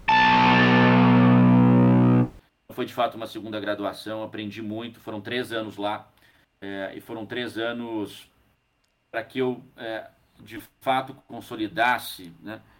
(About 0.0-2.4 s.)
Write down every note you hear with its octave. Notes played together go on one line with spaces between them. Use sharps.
B1 A5